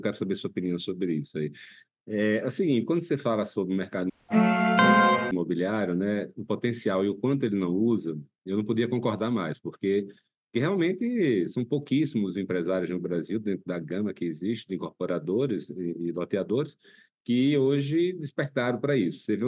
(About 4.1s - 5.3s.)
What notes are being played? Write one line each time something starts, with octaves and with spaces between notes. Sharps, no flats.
F#3 A3 F5
B2 G#3 C5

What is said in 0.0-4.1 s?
eu quero saber sua opinião sobre isso aí. É, é o seguinte, quando você fala sobre o mercado